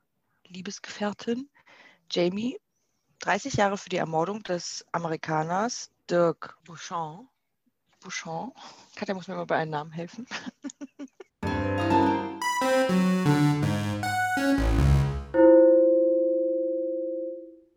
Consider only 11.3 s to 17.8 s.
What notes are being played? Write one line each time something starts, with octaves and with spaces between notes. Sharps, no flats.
G2 C4 A4
B4
E3 E4 F5 A#5 D#6
G3 A#3 C#4 E4 F#4 A5
C5 G5
B5
C4
F#3
D3
G#2
F#5
C#4
A1
C#2
E4 F4 C5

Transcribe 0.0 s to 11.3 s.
Liebesgefährtin Jamie, 30 Jahre für die Ermordung des Amerikaners Dirk Bouchon. Bouchon. Katja muss mir mal bei einem Namen helfen.